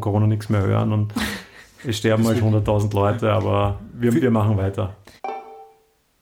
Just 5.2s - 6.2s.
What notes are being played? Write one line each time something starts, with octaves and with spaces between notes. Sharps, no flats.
A4 G5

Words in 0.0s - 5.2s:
Corona nichts mehr hören und es sterben halt 100.000 Leute, aber wir, wir machen weiter.